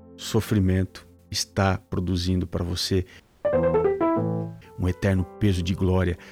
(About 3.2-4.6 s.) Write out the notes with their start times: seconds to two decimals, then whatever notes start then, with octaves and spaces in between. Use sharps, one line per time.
3.45 D5
3.53 E2 E3 C5
3.63 C5
3.74 A4
3.84 G4
4.01 E4
4.16 A2 E3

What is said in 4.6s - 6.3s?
um eterno peso de glória.